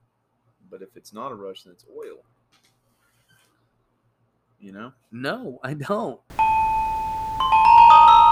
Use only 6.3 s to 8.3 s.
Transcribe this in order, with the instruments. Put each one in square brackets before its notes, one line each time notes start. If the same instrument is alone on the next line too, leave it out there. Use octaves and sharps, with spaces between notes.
[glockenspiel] A5
C6
A5
A#5
A5
D#6
E6